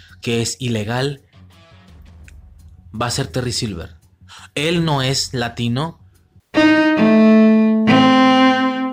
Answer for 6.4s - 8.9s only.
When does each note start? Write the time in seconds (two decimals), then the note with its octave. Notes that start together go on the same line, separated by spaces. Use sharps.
6.55 D#4
6.96 A3
7.87 C4